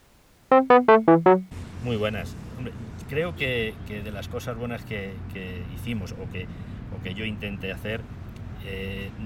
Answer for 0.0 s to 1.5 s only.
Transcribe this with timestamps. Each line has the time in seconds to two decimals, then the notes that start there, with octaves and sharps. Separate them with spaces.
0.52 C4
0.70 B3
0.88 A3
1.08 E3
1.26 F#3